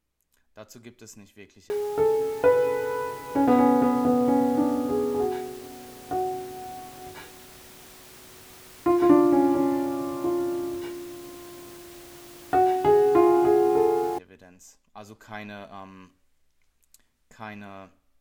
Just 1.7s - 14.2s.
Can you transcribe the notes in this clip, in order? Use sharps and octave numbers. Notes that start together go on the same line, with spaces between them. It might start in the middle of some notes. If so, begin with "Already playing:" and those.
Already playing: G#4
A4
B4
C#4
B3
C#4
B3
B3
C#4
D4
G#4
G#4
F#4
F#4
F4
F4
D4
C#4
C#4
F4
F#4
G#4
F4
G#4
A4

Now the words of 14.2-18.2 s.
Evidenz. Also keine, ähm, keine